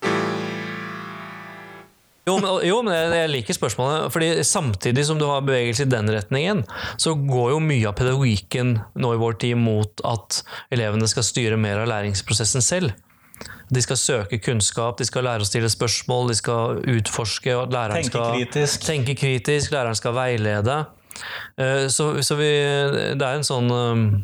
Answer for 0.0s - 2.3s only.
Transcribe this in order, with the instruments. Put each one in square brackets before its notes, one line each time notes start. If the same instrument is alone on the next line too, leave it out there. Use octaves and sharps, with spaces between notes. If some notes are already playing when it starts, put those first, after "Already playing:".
[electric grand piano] A2 E3 G3 F4 G4 A4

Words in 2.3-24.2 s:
jo, men, jo, men jeg, jeg liker spørsmålet. Fordi samtidig som du har bevegelse i den retningen, så går jo mye av pedagogikken nå i vår tid mot at elevene skal styre mer av læringsprosessen selv. De skal søke kunnskap, de skal lære å stille spørsmål, de skal utforske. læreren Tenke skal kritisk. Tenke kritisk, læreren skal veilede. Eh, Så, så vi, det er en sånn eh,